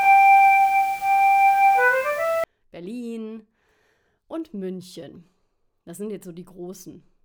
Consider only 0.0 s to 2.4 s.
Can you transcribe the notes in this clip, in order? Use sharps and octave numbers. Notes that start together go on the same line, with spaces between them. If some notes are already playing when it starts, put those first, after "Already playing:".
Already playing: G5
G5
B4
C5
D5
E5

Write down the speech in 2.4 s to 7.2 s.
Berlin und München. Das sind jetzt so die großen.